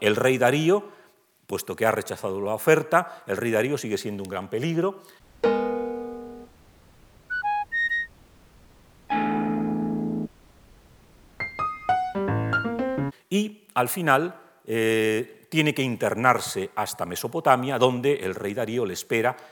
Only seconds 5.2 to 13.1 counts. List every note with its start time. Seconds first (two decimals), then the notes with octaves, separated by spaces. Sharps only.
5.44 G#3 B3 A#4
7.30 F#6
7.43 G#5
7.72 A#6
7.90 A#6
9.10 E2 A3 D4 G#5
11.40 C7
11.59 D#6
11.89 F#5
12.15 G3
12.28 A1
12.53 F6
12.64 A#3
12.79 C4
12.98 C#3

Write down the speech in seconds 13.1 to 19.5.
y al final eh, tiene que internarse hasta Mesopotamia, donde el rey Darío le espera,